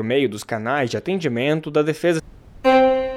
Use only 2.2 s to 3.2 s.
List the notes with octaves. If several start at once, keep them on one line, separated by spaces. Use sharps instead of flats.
C4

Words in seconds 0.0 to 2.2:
meio dos canais de atendimento da Defesa